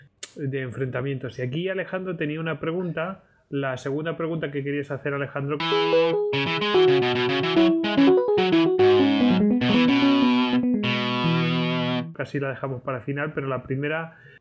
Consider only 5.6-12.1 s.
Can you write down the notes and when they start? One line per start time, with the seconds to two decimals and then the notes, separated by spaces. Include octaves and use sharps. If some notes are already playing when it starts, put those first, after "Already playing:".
Already playing: E3
5.72 G#4
5.93 B4
6.13 G#4
6.33 C#3
6.47 E3
6.61 G#3
6.74 E3 F#4
6.88 C#3
7.02 B2
7.15 B2
7.29 C#3
7.43 E3
7.56 F#3 E4
7.84 G#3
7.97 E3 C#4
8.07 F#4
8.17 B4
8.28 G#4
8.38 F#3 F#4
8.52 E3 E4
8.66 F#4
8.79 G#2 F#4
9.00 C#4
9.21 B3
9.30 F#3
9.40 G#3
9.51 B3
9.61 B2 B3
9.69 F#3 G#3
9.74 E3 B3
9.88 B2 C#4
10.02 C#4
10.22 B3
10.53 B3
10.63 B3
10.74 G#3
10.84 B2
11.24 E3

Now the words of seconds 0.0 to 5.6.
de enfrentamientos y aquí Alejandro tenía una pregunta, la segunda pregunta que querías hacer Alejandro